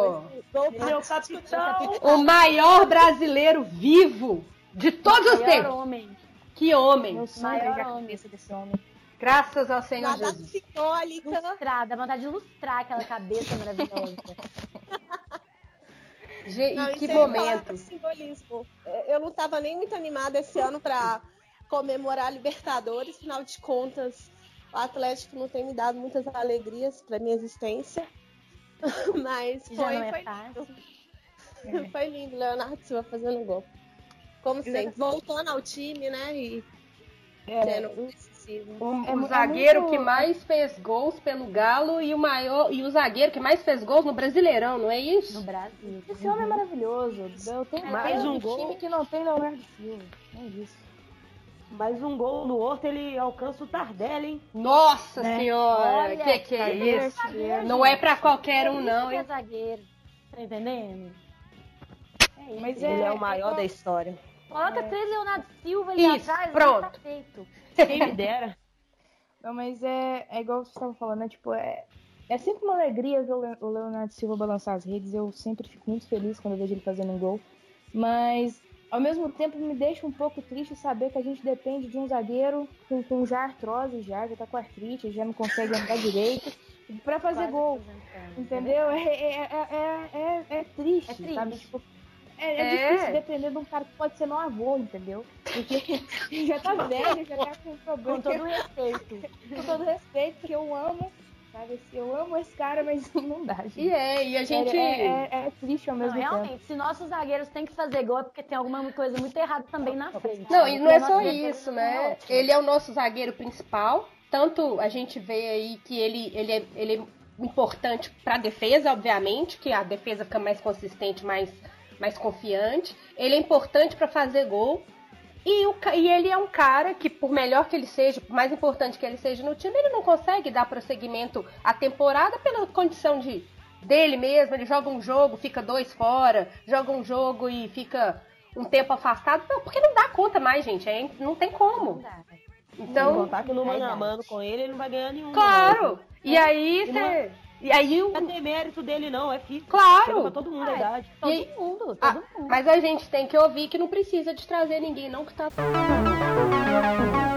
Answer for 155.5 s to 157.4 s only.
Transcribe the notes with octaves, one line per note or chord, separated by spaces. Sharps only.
D3
E4
D2
E4
D3
B2
C#4
G#3
G#3
B1
C#4